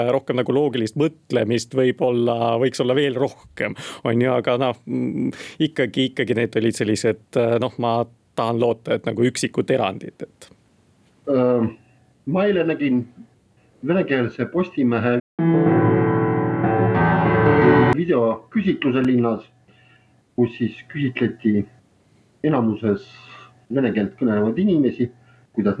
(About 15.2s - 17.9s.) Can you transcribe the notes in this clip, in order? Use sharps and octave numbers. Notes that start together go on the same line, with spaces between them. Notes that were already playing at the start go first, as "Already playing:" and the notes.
E3
D3
A2
B2
F#2
A2
F#2
E2
F#2
A2
D3
B2
D3